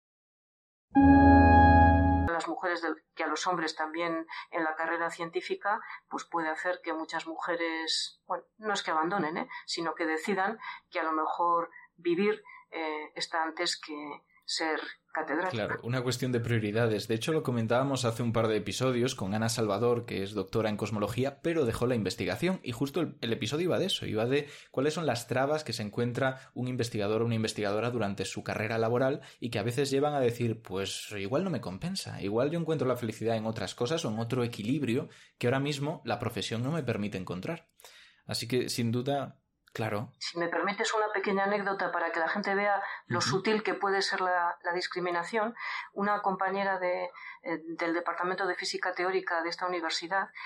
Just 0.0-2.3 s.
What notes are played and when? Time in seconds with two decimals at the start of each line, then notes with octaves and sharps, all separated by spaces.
0.96 G1 E2 C#4 G#5